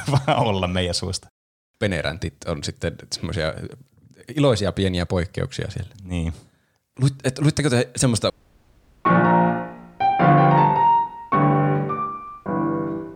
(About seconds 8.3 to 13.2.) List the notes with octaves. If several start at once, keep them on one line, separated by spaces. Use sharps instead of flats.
A#1 A#2 F3 C#6
A#5
G5
G1 G2 D3 F3 F5
G5
A#5
A5
A#5
A1 G2 D3 C#6
D6
G1 G2 E3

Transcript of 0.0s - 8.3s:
vaan olla meidän suusta. Peneräntit on sitten semmoisia iloisia pieniä poikkeuksia siellä. Niin. Luitteko te semmoista